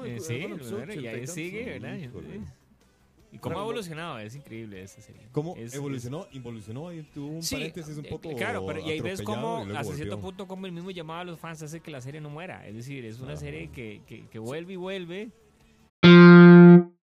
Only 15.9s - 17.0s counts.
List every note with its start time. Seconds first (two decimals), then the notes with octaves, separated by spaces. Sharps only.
16.04 F3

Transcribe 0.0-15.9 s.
Eh, El- sí, el- el- bueno, y 80 ahí sigue, ¿no? ¿verdad? ¿Y cómo ha evolucionado? Es increíble esa serie. ¿Cómo Es- evolucionó? Involucionó y tuvo un Sí, paréntesis un eh, poco. Claro, pero y ahí ves cómo hasta volvió. cierto punto como el mismo llamado a los fans hace que la serie no muera. Es decir, es una Ajá. serie que, que, que vuelve y vuelve.